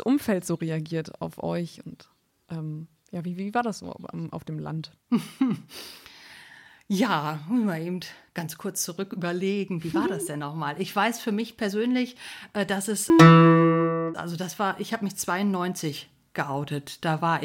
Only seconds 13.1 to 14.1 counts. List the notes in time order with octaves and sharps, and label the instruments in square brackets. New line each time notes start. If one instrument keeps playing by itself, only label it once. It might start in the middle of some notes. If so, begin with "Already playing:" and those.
Already playing: [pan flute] E4
[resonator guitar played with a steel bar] E3